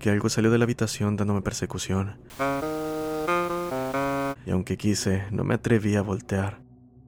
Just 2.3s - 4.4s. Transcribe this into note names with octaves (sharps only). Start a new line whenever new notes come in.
C#3
D#3
F3
F3
C3
C#3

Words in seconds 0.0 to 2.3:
que algo salió de la habitación dándome persecución,